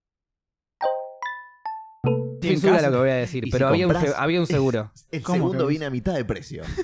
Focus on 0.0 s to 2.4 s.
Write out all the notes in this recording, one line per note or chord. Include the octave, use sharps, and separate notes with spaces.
C5 D#5 G5 A#5
B5 A6
A5
C3 A3 A#3 A4 B4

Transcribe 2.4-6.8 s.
si fisura lo que voy a decir, pero si había, un, había un seguro. El ¿Cómo segundo viene a mitad de precio.